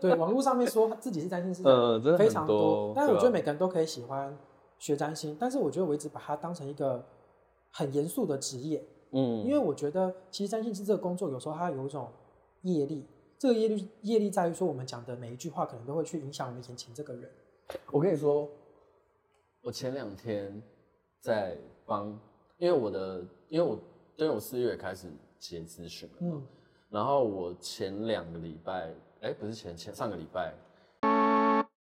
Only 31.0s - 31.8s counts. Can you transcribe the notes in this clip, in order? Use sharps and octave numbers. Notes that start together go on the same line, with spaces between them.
A3 C#4